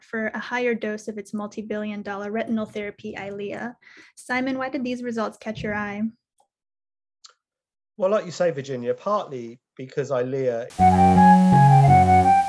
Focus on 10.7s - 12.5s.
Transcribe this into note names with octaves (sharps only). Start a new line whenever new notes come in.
F#2 F#5
G#5
G5
F#3 G#5
C#3 G#5
G5
F5
F#2 F#5
F#5
G5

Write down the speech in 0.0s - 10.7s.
for a higher dose of its multi billion dollar retinal therapy, Eylea. Simon, why did these results catch your eye? Well, like you say, Virginia, partly because Eylea